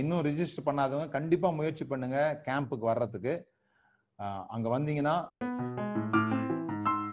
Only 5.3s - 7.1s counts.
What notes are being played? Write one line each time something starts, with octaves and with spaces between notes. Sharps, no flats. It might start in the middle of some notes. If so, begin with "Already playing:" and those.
B3
B2
G#3
A2
A2 D6 F6
C4
E3
G#2
G#2 C6 E6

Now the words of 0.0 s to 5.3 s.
இன்னும் ரிஜிஸ்டர் பண்ணாதவங்க கண்டிப்பா முயற்சி பண்ணுங்க கேம்புக்கு வர்றதுக்கு. அங்க வந்தீங்கன்னா